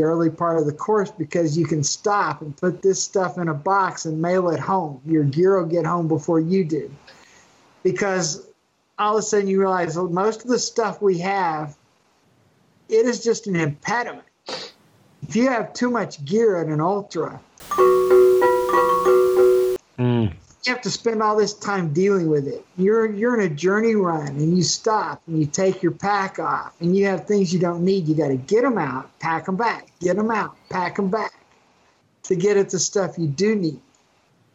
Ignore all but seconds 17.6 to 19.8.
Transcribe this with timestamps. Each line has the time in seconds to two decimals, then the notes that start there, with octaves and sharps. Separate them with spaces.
17.71 D6
17.78 F#4 B4 C#6
18.10 F#4 B4
18.42 F4 B4
18.69 D6
18.73 F4 B4 C#6
18.89 C#6
19.05 F#4 B4 D6
19.37 F#4 B4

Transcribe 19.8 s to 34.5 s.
Mm. you have to spend all this time dealing with it. You're you're in a journey run and you stop and you take your pack off and you have things you don't need. You got to get them out, pack them back, get them out, pack them back to get at the stuff you do need.